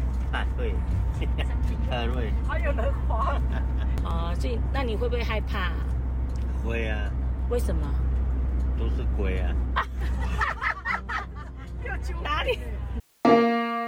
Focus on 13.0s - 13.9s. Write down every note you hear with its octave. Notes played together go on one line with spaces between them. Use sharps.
A#3